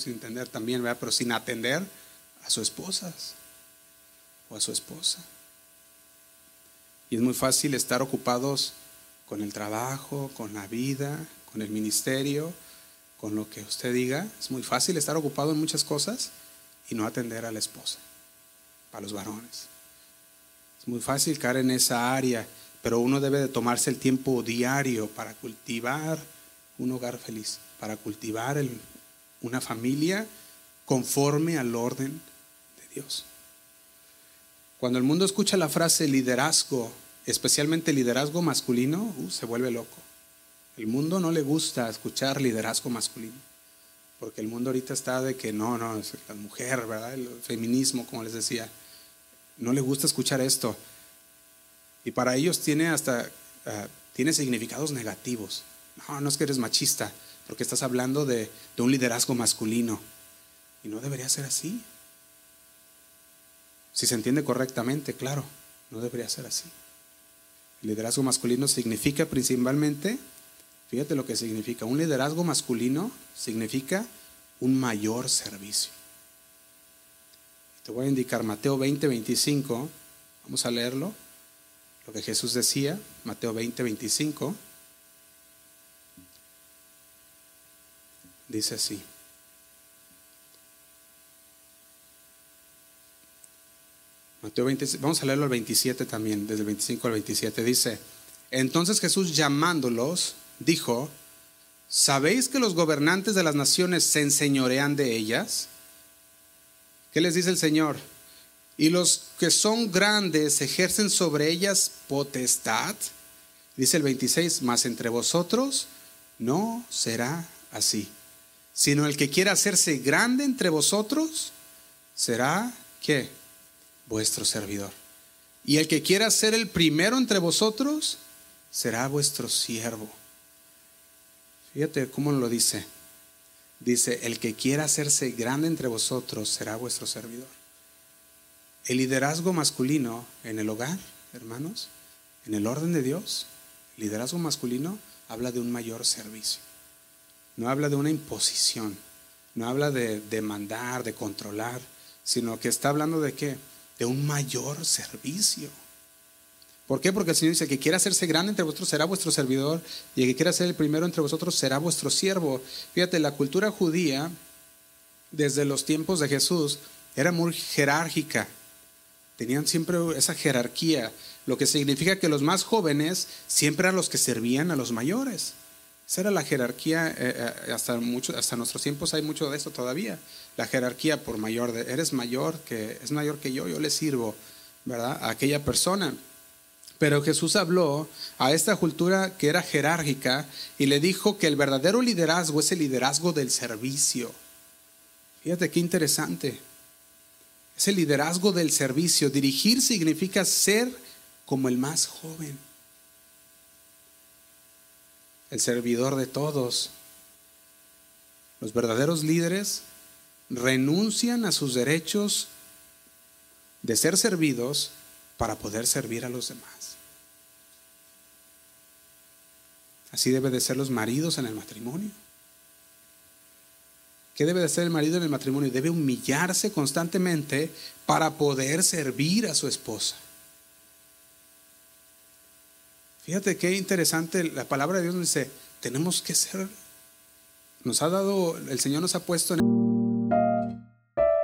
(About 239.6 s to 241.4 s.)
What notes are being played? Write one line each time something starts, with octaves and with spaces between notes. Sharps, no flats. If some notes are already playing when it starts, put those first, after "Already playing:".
Already playing: A#2 G3 A#3
D#5 F5
D5 E5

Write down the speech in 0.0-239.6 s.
sin entender también, pero sin atender a sus esposas o a su esposa. Y es muy fácil estar ocupados con el trabajo, con la vida, con el ministerio, con lo que usted diga. Es muy fácil estar ocupado en muchas cosas y no atender a la esposa, para los varones. Es muy fácil caer en esa área, pero uno debe de tomarse el tiempo diario para cultivar un hogar feliz, para cultivar una familia conforme al orden de Dios. Cuando el mundo escucha la frase liderazgo, especialmente liderazgo masculino, uh, se vuelve loco. El mundo no le gusta escuchar liderazgo masculino, porque el mundo ahorita está de que no, no, es la mujer, ¿verdad? El feminismo, como les decía, no le gusta escuchar esto. Y para ellos tiene hasta, ah, tiene significados negativos. No, no es que eres machista, porque estás hablando de, un liderazgo masculino. Y no debería ser así. Si se entiende correctamente, claro, no debería ser así. El liderazgo masculino significa principalmente Fíjate lo que significa. Un liderazgo masculino significa un mayor servicio. Te voy a indicar Mateo 20, 25. Vamos a leerlo. Lo que Jesús decía, Mateo 20, 25. Dice así. Mateo 20, vamos a leerlo al 27 también, desde el 25 al 27. Dice, entonces Jesús llamándolos, dijo, ¿sabéis que los gobernantes de las naciones se enseñorean de ellas? ¿Qué les dice el Señor? Y los que son grandes ejercen sobre ellas potestad. Dice el 26, mas entre vosotros no será así, sino el que quiera hacerse grande entre vosotros será. Vuestro servidor. Y el que quiera ser el primero entre vosotros será vuestro siervo. Fíjate cómo lo dice. Dice, el que quiera hacerse grande entre vosotros será vuestro servidor. El liderazgo masculino en el hogar, hermanos, en el orden de Dios, el liderazgo masculino habla de un mayor servicio. No habla de una imposición, no habla de demandar, de controlar, sino que está hablando de qué? De un mayor servicio. ¿Por qué? Porque el Señor dice que quiera hacerse grande entre vosotros será vuestro servidor y el que quiera ser el primero entre vosotros será vuestro siervo. Fíjate, la cultura judía desde los tiempos de Jesús era muy jerárquica. Tenían siempre esa jerarquía, lo que significa que los más jóvenes siempre eran los que servían a los mayores. Esa era la jerarquía, eh, eh, hasta nuestros tiempos hay mucho de eso todavía. La jerarquía por mayor, de, eres mayor que, es mayor que yo, yo le sirvo, ¿verdad? A aquella persona. Pero Jesús habló a esta cultura que era jerárquica y le dijo que el verdadero liderazgo es el liderazgo del servicio. Fíjate qué interesante. Es el liderazgo del servicio. Dirigir significa ser como el más joven. El servidor de todos. Los verdaderos líderes renuncian a sus derechos de ser servidos para poder servir a los demás. Así debe de ser los maridos en el matrimonio. ¿Qué debe de ser el marido en el matrimonio? Debe humillarse constantemente para poder servir a su esposa. Fíjate qué interesante, la palabra de Dios nos dice, tenemos que ser, nos ha dado, el Señor nos ha puesto en